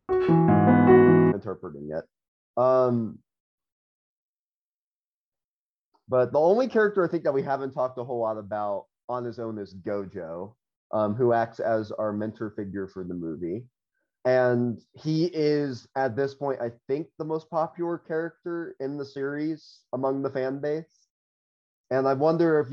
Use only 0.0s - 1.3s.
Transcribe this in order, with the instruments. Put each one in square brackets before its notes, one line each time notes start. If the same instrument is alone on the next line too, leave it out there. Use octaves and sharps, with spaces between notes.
[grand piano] F#4
E3
G#2
B3
F#4
E3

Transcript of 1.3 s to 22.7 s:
interpreting it. Um but the only character I think that we haven't talked a whole lot about on his own is Gojo, um, who acts as our mentor figure for the movie. And he is, at this point, I think the most popular character in the series among the fan base. And I wonder if